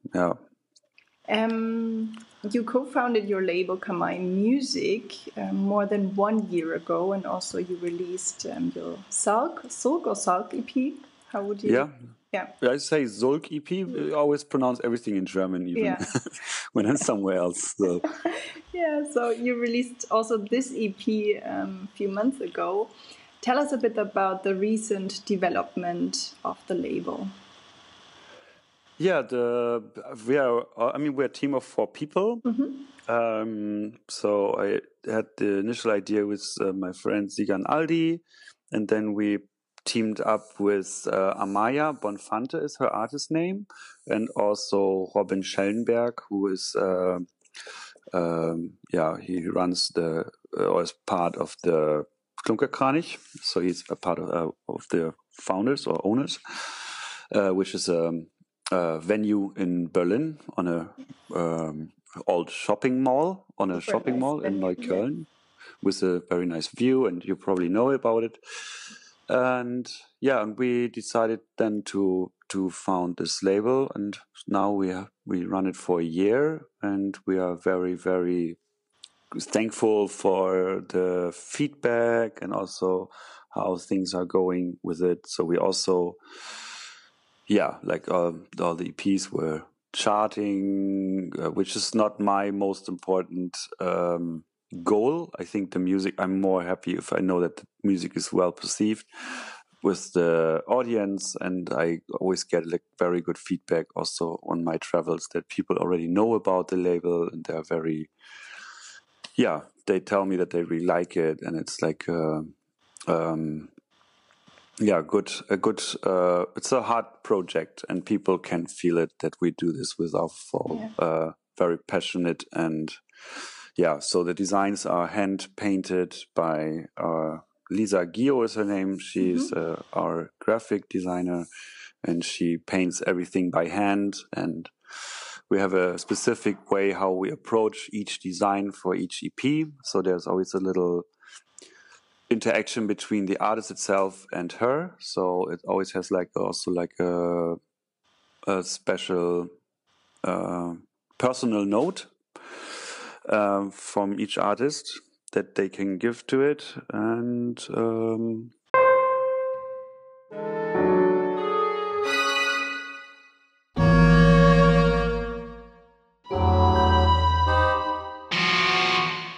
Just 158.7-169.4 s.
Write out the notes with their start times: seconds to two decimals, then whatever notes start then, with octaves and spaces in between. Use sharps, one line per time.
158.74 C5
160.32 D3 E3 G#3 A4
160.75 F#3 D4
161.37 G#4
162.05 C#4 D#6 F#6 B6
163.77 G#1 E3 F3 A#3 B3 C#5
166.31 F2 A2 D3 F#3 G4 B5
166.72 E2 G6
167.47 D#4 G4 C5
168.32 F3 F#4